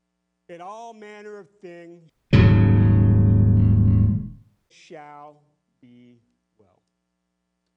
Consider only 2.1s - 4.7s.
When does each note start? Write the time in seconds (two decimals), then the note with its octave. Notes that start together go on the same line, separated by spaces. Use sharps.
2.33 D#1 G#2 C#3 F#3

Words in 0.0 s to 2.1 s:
and all manner of things